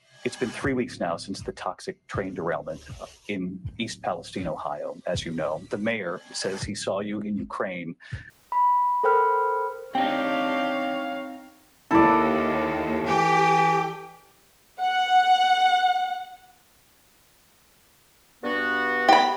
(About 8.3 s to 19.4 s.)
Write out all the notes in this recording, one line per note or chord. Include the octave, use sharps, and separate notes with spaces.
B5
A4 A#4 C5 G5 B5 F6
C4 D4 D#4 G4 C#5 F5 G5
D#2 E4 A4 D5
E3 G4
F#5
G2 B3 F#4
G4 B5